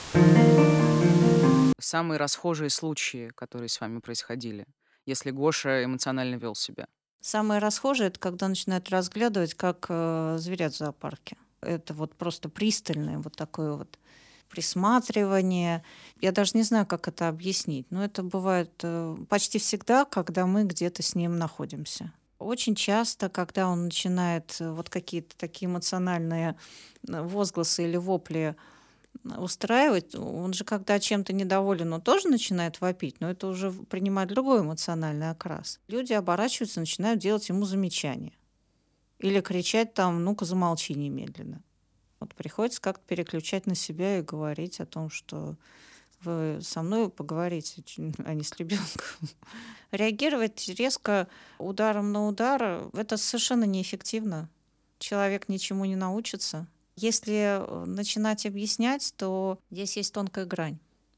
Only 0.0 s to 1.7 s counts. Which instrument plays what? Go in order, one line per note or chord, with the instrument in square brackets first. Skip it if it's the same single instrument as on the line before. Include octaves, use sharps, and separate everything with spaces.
[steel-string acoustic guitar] D#3 [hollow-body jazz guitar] F3
[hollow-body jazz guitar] A#3
D4
A#2
F3
A#3
C3